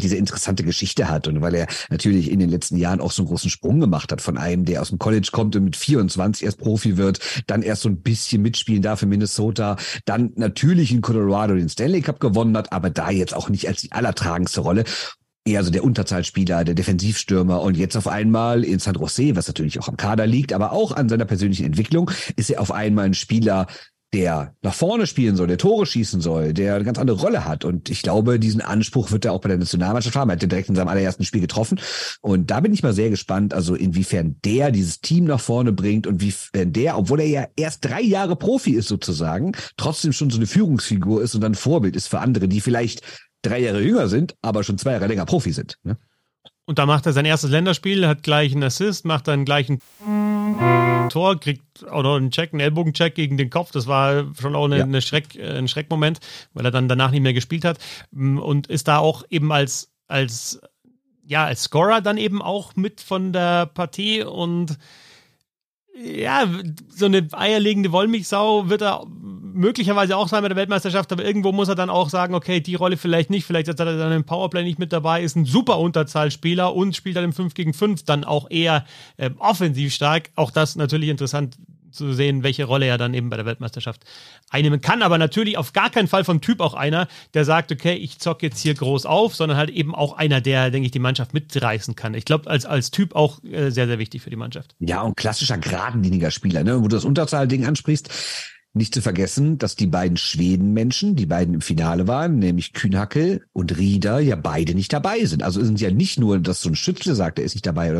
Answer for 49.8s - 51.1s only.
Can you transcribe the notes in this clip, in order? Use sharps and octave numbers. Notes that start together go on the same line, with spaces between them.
G#3
B2 F4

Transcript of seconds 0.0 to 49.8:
diese interessante Geschichte hat und weil er natürlich in den letzten Jahren auch so einen großen Sprung gemacht hat von einem, der aus dem College kommt und mit 24 erst Profi wird, dann erst so ein bisschen mitspielen darf in Minnesota, dann natürlich in Colorado den Stanley Cup gewonnen hat, aber da jetzt auch nicht als die allertragendste Rolle eher so der Unterzahlspieler, der Defensivstürmer und jetzt auf einmal in San Jose, was natürlich auch am Kader liegt, aber auch an seiner persönlichen Entwicklung, ist er auf einmal ein Spieler, der nach vorne spielen soll, der Tore schießen soll, der eine ganz andere Rolle hat. Und ich glaube, diesen Anspruch wird er auch bei der Nationalmannschaft haben. Er hat den direkt in seinem allerersten Spiel getroffen. Und da bin ich mal sehr gespannt, also inwiefern der dieses Team nach vorne bringt und wie der, obwohl er ja erst drei Jahre Profi ist sozusagen, trotzdem schon so eine Führungsfigur ist und dann Vorbild ist für andere, die vielleicht drei Jahre jünger sind, aber schon zwei Jahre länger Profi sind. Ne? Und da macht er sein erstes Länderspiel, hat gleich einen Assist, macht dann gleich ein